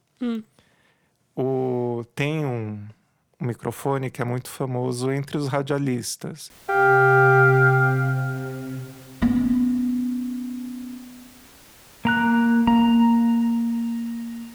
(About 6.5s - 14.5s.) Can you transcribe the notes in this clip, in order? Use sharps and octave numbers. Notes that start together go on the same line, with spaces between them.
C3 G4 F5
B3 C#4
A#3 A#5 F#6
A#3 A#5